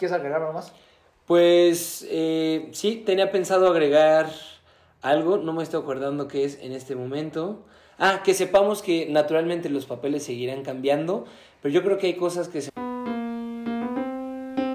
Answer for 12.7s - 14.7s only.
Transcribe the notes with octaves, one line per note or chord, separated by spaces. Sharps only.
B3
A#3
A#3
B3
C4
C4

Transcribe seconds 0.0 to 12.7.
quieres agregar algo más. Pues eh, sí, tenía pensado agregar algo, no me estoy acordando qué es en este momento. Ah, que sepamos que naturalmente los papeles seguirán cambiando, pero yo creo que hay cosas que se